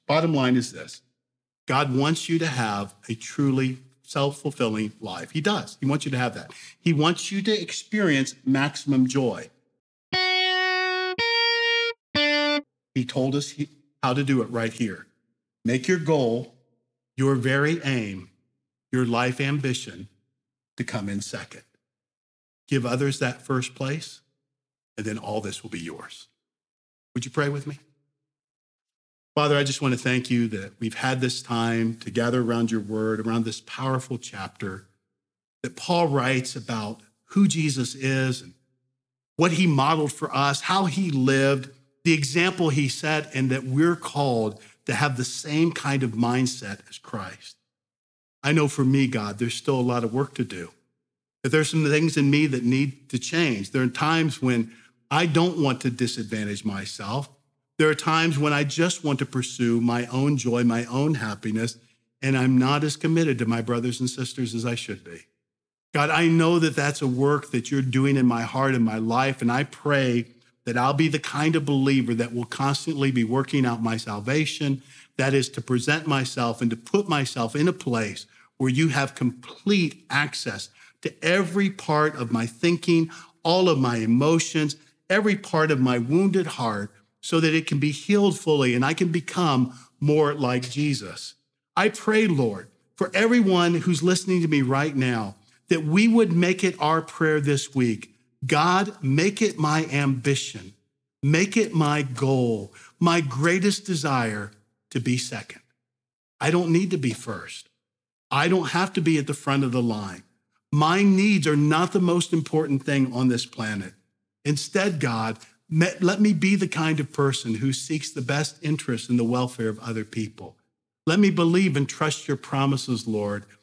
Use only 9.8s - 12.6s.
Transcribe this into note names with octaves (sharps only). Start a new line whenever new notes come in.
F#4
A#4
D4